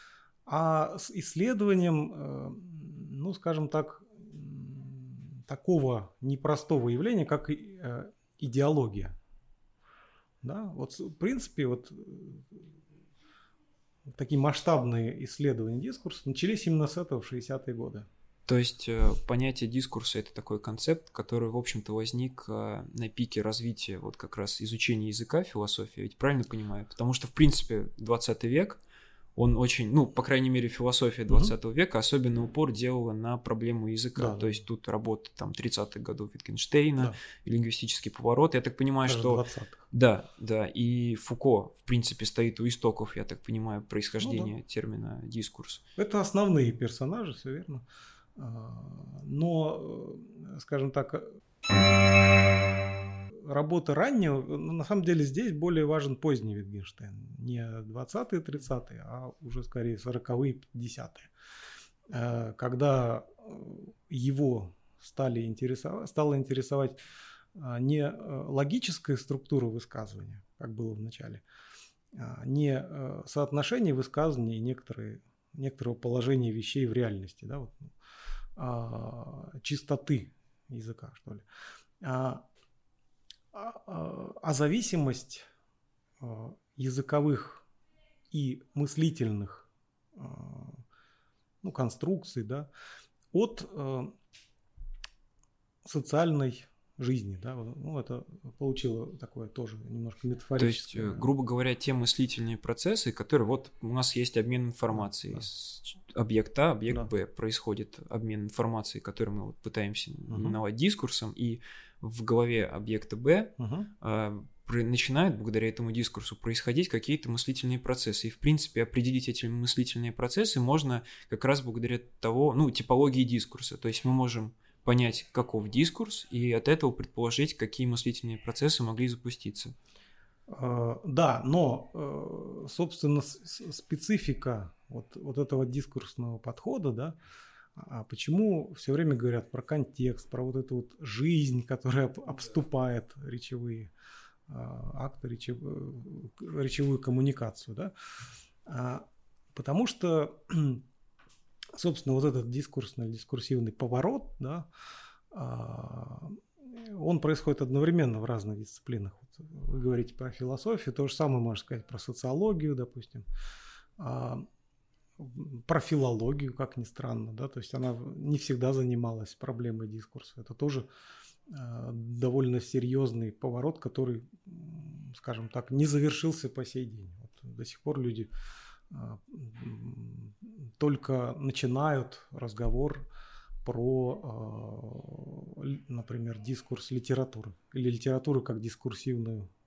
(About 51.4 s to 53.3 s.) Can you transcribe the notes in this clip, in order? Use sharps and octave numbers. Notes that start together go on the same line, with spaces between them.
G2 E6